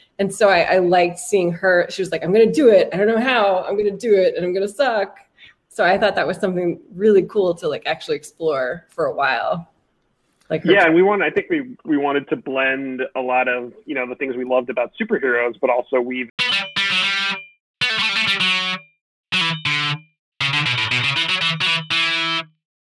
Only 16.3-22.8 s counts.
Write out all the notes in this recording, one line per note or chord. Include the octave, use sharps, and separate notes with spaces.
B3
G3
G3
F#3
G3
B3
A3
G3
A3
G3
A3
G3
F#3
F#3
E3
D3
C#3
D3
B2
A2
B2
C#3
E3
F#3
E3
F#3
E3
E3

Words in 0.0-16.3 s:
and so I, I liked seeing her she was like i'm gonna do it i don't know how i'm gonna do it and i'm gonna suck so I thought that was something really cool to like actually explore for a while. Like yeah, and we want. I think we we wanted to blend a lot of you know the things we loved about superheroes, but also weave